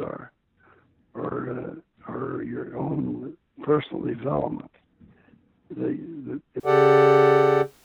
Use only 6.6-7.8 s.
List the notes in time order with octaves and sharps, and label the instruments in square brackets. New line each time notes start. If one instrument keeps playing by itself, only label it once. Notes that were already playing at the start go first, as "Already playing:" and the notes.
[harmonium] C#3 G4 A4 D5 F#5